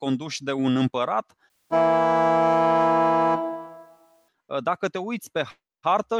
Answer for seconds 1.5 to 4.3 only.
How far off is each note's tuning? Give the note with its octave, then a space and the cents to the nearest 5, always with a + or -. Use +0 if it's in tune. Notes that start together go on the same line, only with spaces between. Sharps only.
E3 +0 A#3 +0 E4 +0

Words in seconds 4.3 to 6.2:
Uh, dacă te uiți pe hartă